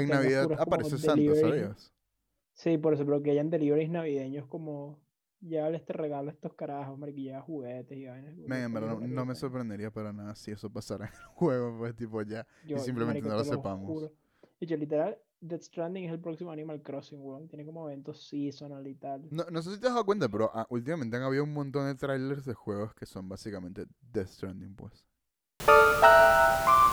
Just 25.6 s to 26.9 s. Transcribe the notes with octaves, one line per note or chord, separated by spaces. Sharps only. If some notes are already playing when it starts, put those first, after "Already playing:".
A4 D5 D#6 F6
E5 G5 A#5 E6 F#6
C6 D6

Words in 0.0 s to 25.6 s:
En Navidad aparece Santa, ¿sabías? Sí, por eso, pero que hayan deliveries navideños como. Llévale este regalo a estos carajos, marico, y lleva juguetes y vainas. No, no me sorprendería para nada si eso pasara en el juego, pues tipo ya. Yo, simplemente marico, no lo sepamos. juro. Literal, Death Stranding es el próximo Animal Crossing, weón. Tiene como eventos seasonal y tal. No, no sé si te has dado cuenta, pero ah, últimamente han habido un montón de trailers de juegos que son básicamente Death Stranding, pues.